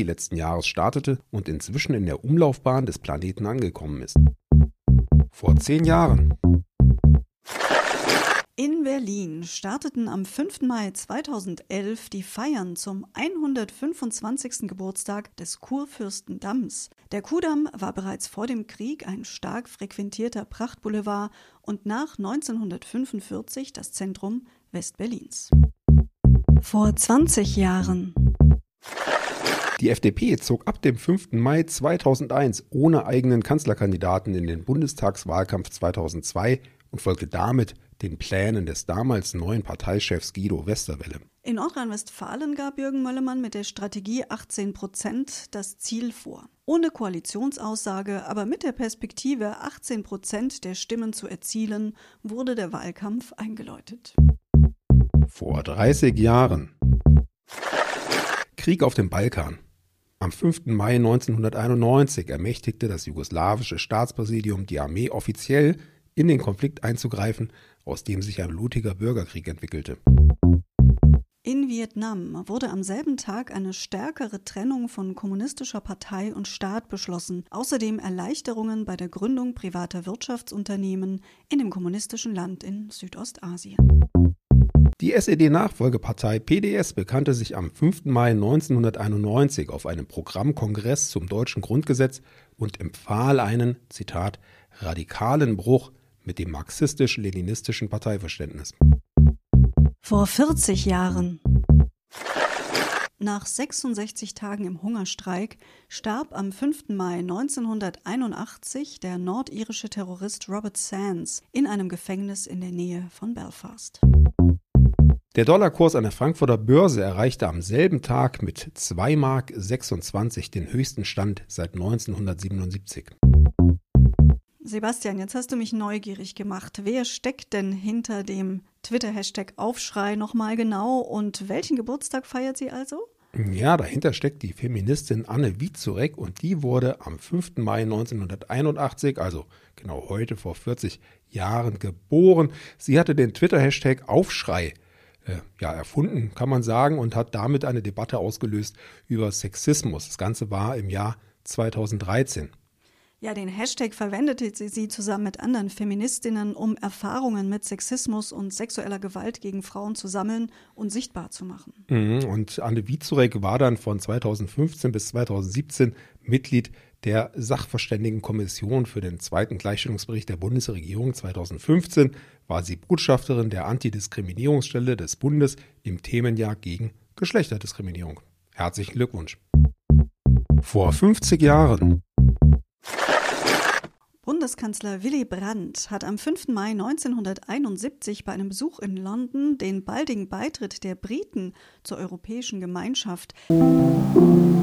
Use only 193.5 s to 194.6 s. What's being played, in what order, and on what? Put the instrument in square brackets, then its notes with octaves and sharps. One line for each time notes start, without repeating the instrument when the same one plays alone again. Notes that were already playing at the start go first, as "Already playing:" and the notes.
Already playing: [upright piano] E3
[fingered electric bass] C4
C#3
G3
[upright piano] F3 [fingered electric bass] B3
[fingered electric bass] D3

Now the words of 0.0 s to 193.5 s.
letzten Jahres startete und inzwischen in der Umlaufbahn des Planeten angekommen ist. Vor zehn Jahren. In Berlin starteten am 5. Mai 2011 die Feiern zum 125. Geburtstag des Kurfürstendamms. Der Kudamm war bereits vor dem Krieg ein stark frequentierter Prachtboulevard und nach 1945 das Zentrum Westberlins. Vor 20 Jahren. Die FDP zog ab dem 5. Mai 2001 ohne eigenen Kanzlerkandidaten in den Bundestagswahlkampf 2002 und folgte damit den Plänen des damals neuen Parteichefs Guido Westerwelle. In Nordrhein-Westfalen gab Jürgen Möllermann mit der Strategie 18 Prozent das Ziel vor. Ohne Koalitionsaussage, aber mit der Perspektive, 18 Prozent der Stimmen zu erzielen, wurde der Wahlkampf eingeläutet. Vor 30 Jahren. Krieg auf dem Balkan. Am 5. Mai 1991 ermächtigte das jugoslawische Staatspräsidium die Armee offiziell, in den Konflikt einzugreifen, aus dem sich ein blutiger Bürgerkrieg entwickelte. In Vietnam wurde am selben Tag eine stärkere Trennung von kommunistischer Partei und Staat beschlossen, außerdem Erleichterungen bei der Gründung privater Wirtschaftsunternehmen in dem kommunistischen Land in Südostasien. Die SED-Nachfolgepartei PDS bekannte sich am 5. Mai 1991 auf einem Programmkongress zum deutschen Grundgesetz und empfahl einen, Zitat, radikalen Bruch mit dem marxistisch-leninistischen Parteiverständnis. Vor 40 Jahren. Nach 66 Tagen im Hungerstreik starb am 5. Mai 1981 der nordirische Terrorist Robert Sands in einem Gefängnis in der Nähe von Belfast. Der Dollarkurs an der Frankfurter Börse erreichte am selben Tag mit 2 Mark 26 den höchsten Stand seit 1977. Sebastian, jetzt hast du mich neugierig gemacht. Wer steckt denn hinter dem Twitter-Hashtag Aufschrei nochmal genau und welchen Geburtstag feiert sie also? Ja, dahinter steckt die Feministin Anne Wiezurek und die wurde am 5. Mai 1981, also genau heute vor 40 Jahren geboren. Sie hatte den Twitter-Hashtag Aufschrei ja, erfunden, kann man sagen, und hat damit eine Debatte ausgelöst über Sexismus. Das Ganze war im Jahr 2013. Ja, den Hashtag verwendete sie zusammen mit anderen Feministinnen, um Erfahrungen mit Sexismus und sexueller Gewalt gegen Frauen zu sammeln und sichtbar zu machen. Mhm, und Anne Wiezurek war dann von 2015 bis 2017 Mitglied der Sachverständigenkommission für den zweiten Gleichstellungsbericht der Bundesregierung 2015 war sie Botschafterin der Antidiskriminierungsstelle des Bundes im Themenjahr gegen Geschlechterdiskriminierung. Herzlichen Glückwunsch. Vor 50 Jahren Bundeskanzler Willy Brandt hat am 5. Mai 1971 bei einem Besuch in London den baldigen Beitritt der Briten zur Europäischen Gemeinschaft,